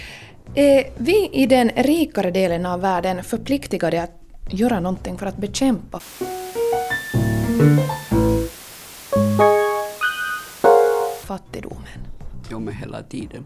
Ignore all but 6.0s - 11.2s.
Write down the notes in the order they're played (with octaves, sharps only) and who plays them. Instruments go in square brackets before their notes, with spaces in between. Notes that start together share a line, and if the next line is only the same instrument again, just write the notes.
[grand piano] F#4
A#4
F#5
A6
D1
A#3
D3
C5
A5
A1
[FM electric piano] G#2 C#5
G#4 D#5 C#6 G#6
D#6 F#6 G6
G#4 A#4 C5 C#5 F5 F#5